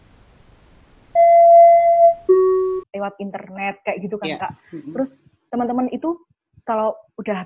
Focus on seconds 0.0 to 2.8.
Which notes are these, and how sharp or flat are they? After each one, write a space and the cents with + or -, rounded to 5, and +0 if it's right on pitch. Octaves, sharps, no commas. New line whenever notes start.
F5 -45
F#4 +20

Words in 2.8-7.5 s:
lewat internet kayak gitu kan yeah. kak. Terus teman-teman itu kalau udah